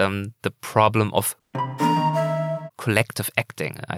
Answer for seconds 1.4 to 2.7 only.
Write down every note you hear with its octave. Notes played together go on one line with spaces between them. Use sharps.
C3 B5
D3 E3 B3 A#5
D#3
E5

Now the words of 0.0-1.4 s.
um, the problem of